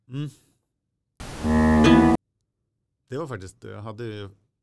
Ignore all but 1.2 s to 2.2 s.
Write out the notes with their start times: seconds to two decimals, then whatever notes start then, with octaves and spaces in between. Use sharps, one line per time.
1.42 D#2
1.84 E3 B3 B4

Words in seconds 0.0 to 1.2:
Mm.